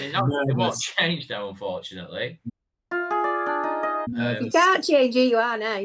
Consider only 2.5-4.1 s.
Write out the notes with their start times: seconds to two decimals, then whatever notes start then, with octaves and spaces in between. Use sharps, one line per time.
2.91 F4
3.10 G#4
3.24 D5
3.46 D4
3.63 D#4
3.83 D#5